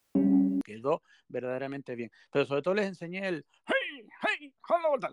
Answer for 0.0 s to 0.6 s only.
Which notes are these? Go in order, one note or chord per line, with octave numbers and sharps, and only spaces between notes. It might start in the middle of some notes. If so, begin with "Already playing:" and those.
G3 C#4